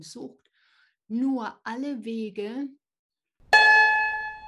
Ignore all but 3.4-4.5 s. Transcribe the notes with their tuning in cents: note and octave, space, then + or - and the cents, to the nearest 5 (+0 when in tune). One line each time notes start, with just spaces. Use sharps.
A5 -40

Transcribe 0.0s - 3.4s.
sucht. Nur alle Wege,